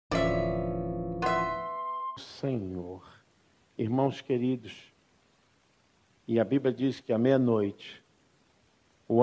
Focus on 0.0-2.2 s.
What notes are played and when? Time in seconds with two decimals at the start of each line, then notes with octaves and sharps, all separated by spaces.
0.11 D1 E3 F3 C#4 D5 E5
1.22 B3 E5 C6